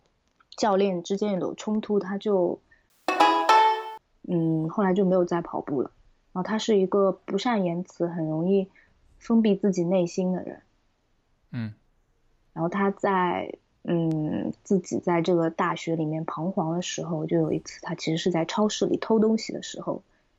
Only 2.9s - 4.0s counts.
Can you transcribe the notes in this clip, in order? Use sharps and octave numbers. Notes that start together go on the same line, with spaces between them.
F#4
E4 G#4
F#4 A4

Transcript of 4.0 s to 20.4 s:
嗯，后来就没有再跑步了。然后他是一个不善言辞、很容易封闭自己内心的人。嗯，然后他在嗯自己在这个大学里面彷徨的时候，就有一次他其实是在超市里偷东西的时候，